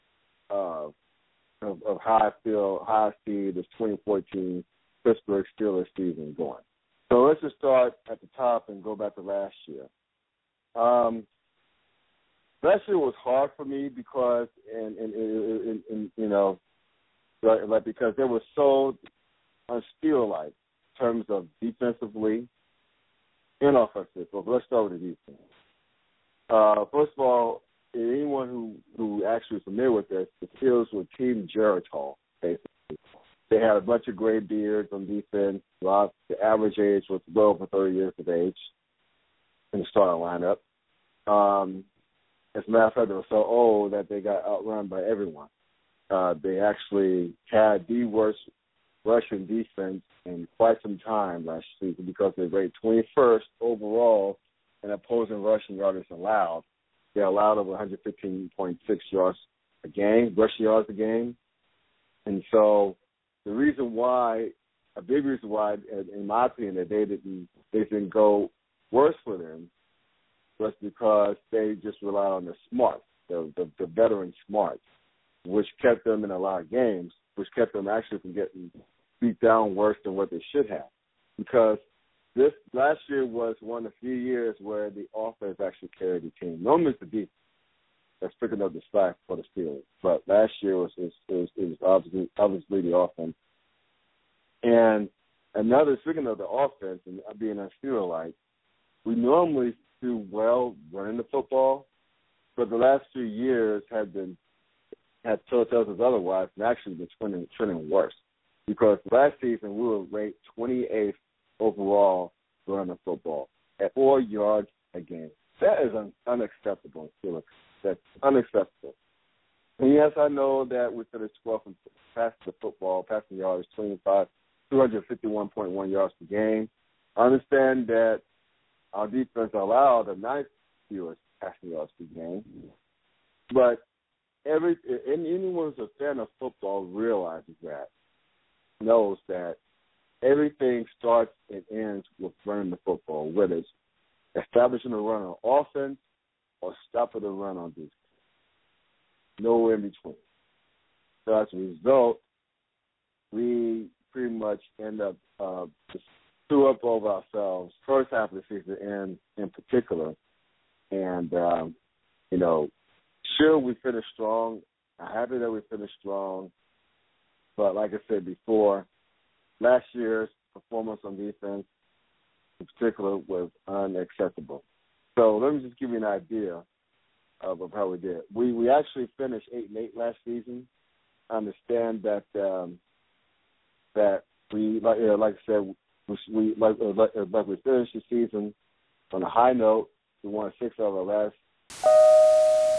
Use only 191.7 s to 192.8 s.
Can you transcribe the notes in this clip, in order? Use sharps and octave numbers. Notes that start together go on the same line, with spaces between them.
D#5 F#5